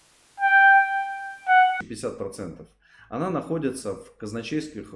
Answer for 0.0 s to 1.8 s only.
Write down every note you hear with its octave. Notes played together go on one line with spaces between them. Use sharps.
G5
F#5